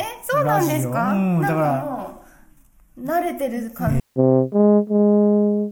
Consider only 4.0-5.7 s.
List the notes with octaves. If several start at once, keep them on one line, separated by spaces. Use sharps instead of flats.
C3
G#3
G#3